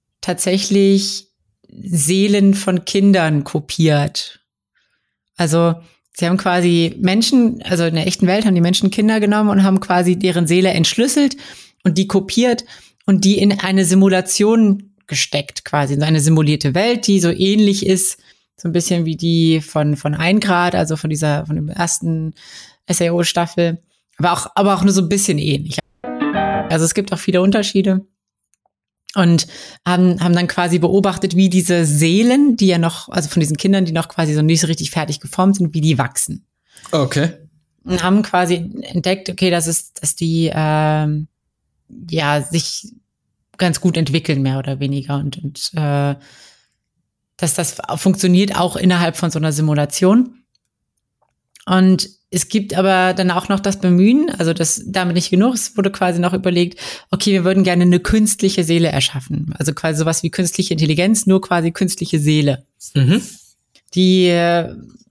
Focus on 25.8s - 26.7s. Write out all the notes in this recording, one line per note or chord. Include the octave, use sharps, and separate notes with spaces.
B3 D#4
D4 A4
D#1 G3 G4 D#5 G5 G#6
A1 A#4 D5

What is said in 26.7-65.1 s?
Also es gibt auch viele Unterschiede und haben, haben dann quasi beobachtet, wie diese Seelen, die ja noch, also von diesen Kindern, die noch quasi so nicht so richtig fertig geformt sind, wie die wachsen. Okay. Und haben quasi entdeckt, okay, das ist, dass die ähm, ja sich ganz gut entwickeln, mehr oder weniger. Und, und äh, dass das funktioniert auch innerhalb von so einer Simulation. Und es gibt aber dann auch noch das Bemühen, also das damit nicht genug, es wurde quasi noch überlegt, okay, wir würden gerne eine künstliche Seele erschaffen. Also quasi sowas wie künstliche Intelligenz, nur quasi künstliche Seele. Mhm. Die, äh,